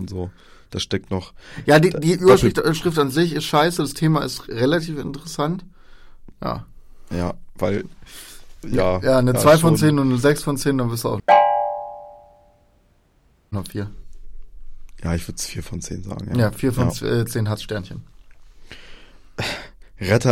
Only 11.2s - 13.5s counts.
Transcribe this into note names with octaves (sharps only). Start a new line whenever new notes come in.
D5 F5 G5 G#5 A#5 C6